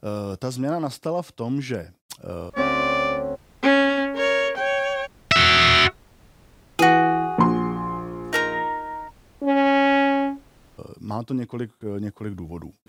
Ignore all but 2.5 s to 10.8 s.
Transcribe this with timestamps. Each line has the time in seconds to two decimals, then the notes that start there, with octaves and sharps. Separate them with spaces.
2.56 D2 C4 C#4 D5
3.63 C#4
4.16 A#4 C#5
4.58 C#5 G5
5.32 F#4 E5
6.79 E3 F#4 G#4
7.38 A#1 C6
8.33 D#4 A#4 A#5
9.43 C#4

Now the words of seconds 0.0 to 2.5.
ta změna nastala v tom, že uh,